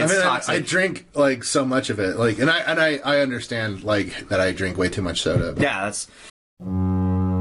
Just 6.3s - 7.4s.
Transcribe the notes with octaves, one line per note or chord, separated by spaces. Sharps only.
F#2